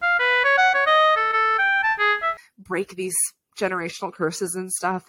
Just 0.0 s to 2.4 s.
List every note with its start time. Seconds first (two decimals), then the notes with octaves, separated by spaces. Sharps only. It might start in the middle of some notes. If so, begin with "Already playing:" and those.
0.02 F5
0.20 B4
0.44 C#5
0.58 F#5
0.75 C#5
0.87 D#5
1.16 A4
1.33 A4
1.58 G5
1.83 A5
1.99 G#4
2.22 E5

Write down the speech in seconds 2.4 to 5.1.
break these generational curses and stuff.